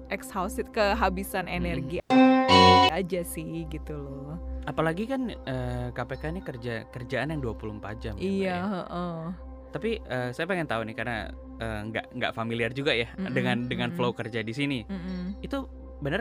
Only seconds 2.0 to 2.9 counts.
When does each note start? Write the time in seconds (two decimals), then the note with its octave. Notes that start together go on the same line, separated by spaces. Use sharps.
2.10 C4
2.49 F#2 F#4 B5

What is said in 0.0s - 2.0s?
exhausted kehabisan energi